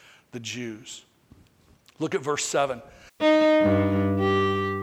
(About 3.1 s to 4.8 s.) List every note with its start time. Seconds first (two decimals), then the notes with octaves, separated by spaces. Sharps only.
3.21 D#4
3.61 G2
4.19 G4